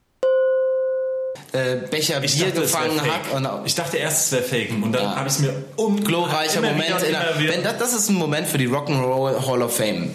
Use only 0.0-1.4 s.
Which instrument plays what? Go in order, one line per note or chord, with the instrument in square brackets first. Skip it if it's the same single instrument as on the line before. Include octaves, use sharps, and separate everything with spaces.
[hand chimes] C5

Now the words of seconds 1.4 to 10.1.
äh, Becher ich Bier dachte, gefangen hat. Und, ich dachte erst, es wäre Fake und dann ja. habe ich es mir um glorreicher Moment. Der, wenn das, das ist ein Moment für die Rock'n'Roll Hall of Fame.